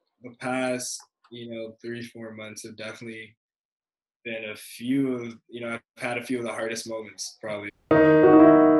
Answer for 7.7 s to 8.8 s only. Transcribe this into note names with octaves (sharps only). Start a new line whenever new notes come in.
D#3 D#4
D#3 F#4
D#4
E4